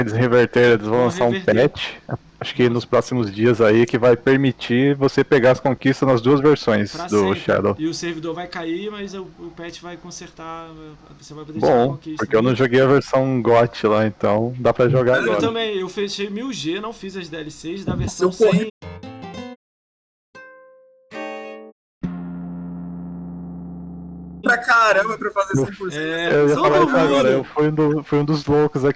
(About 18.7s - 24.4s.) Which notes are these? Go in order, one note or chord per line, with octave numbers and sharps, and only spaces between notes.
F2 D#3
A2 C4
F3 G4
B3 C5
C5
A3 D#4 G4 C#5 D#5
D2 F3 C4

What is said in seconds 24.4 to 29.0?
pra caramba pra fazer 100%. É, eu ia falar isso agora, eu fui um, do, fui um dos loucos aqui